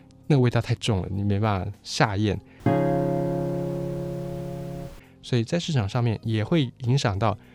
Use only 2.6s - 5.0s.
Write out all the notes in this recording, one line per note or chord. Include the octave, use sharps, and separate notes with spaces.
C#3 F3 D#4 G#4